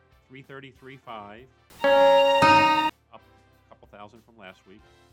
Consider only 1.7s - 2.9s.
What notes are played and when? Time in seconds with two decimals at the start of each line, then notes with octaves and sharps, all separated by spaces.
1.84 C#4 A#5
2.42 D#4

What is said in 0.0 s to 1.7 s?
333.5,